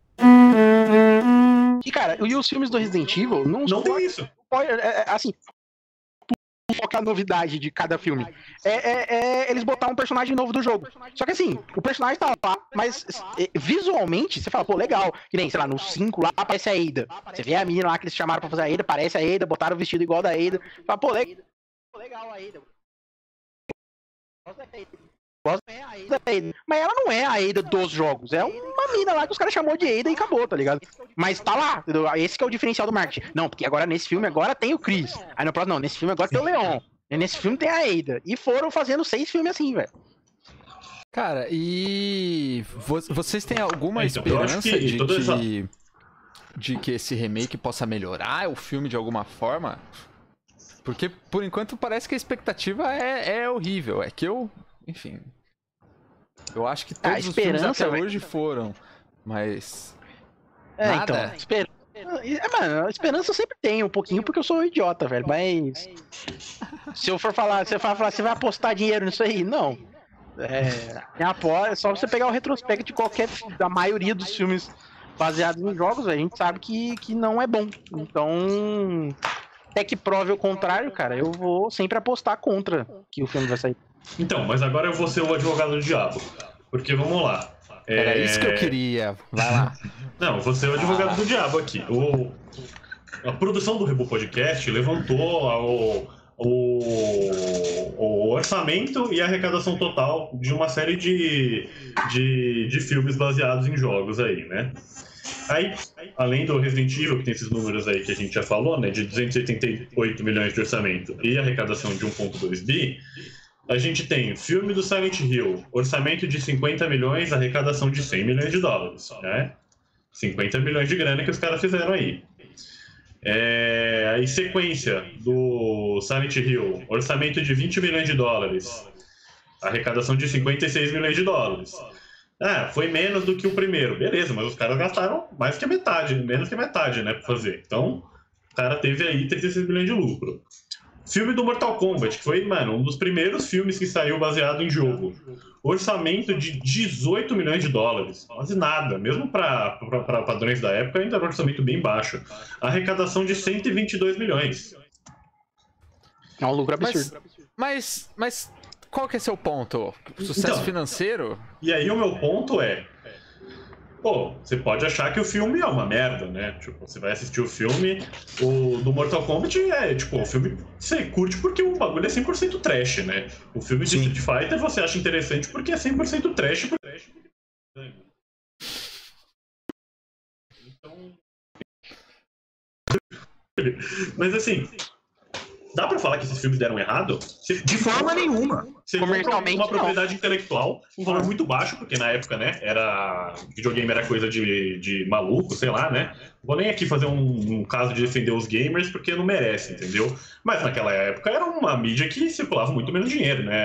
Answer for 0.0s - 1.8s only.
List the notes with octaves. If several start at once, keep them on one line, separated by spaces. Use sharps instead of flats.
B3
A3
A3
B3